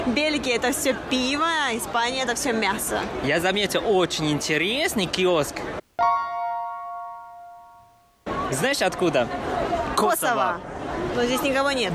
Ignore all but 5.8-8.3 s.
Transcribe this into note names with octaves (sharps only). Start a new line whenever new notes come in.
F5 A#5 C#6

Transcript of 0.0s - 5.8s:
Бельгия это все пиво, а Испания это все мясо. Я заметил очень интересный киоск.